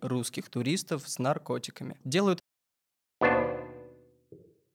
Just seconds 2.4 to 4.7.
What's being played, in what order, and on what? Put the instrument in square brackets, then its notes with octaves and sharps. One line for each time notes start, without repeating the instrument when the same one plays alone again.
[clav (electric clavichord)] D#2 B2 B3 D4 C5